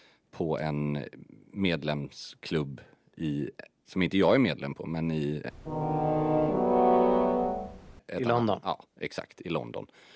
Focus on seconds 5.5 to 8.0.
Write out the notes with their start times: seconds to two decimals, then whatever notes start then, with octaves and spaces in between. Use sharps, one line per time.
5.67 B2 D3 D#3
6.49 F#3 G3 A3 B3 F#4